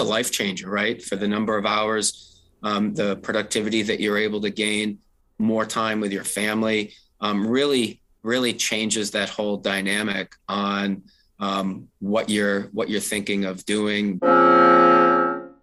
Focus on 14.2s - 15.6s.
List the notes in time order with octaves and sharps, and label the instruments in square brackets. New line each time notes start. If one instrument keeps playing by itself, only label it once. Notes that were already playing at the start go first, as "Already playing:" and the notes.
[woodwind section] C#3 F3 A#3 C4 C#4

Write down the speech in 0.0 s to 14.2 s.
a life changer, right? For the number of hours, um, the productivity that you're able to gain, more time with your family, um, really really changes that whole dynamic on um, what you're what you're thinking of doing,